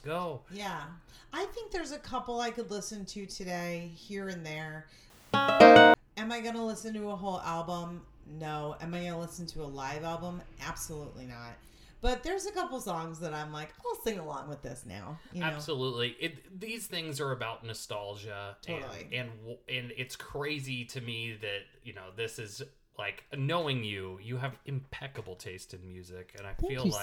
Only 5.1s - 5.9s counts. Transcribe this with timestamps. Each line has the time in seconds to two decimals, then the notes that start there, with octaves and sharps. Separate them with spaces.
5.34 C#4
5.48 E5
5.60 A#3 D#4 C5
5.76 F#5